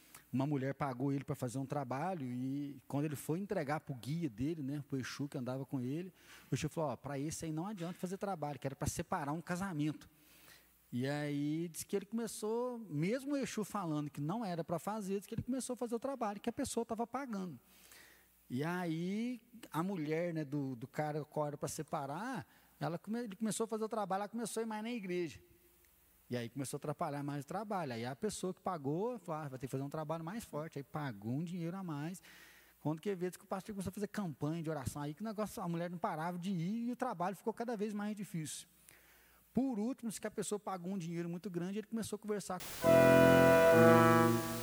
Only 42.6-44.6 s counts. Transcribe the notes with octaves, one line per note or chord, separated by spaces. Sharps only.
F1 G3 C4 B4 E5
A#2 E3